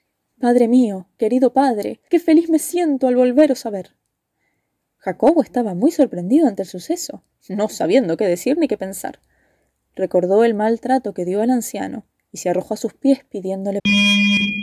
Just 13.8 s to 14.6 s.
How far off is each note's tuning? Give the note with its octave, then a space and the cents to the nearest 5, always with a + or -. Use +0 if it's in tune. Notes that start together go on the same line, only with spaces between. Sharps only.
G#3 -40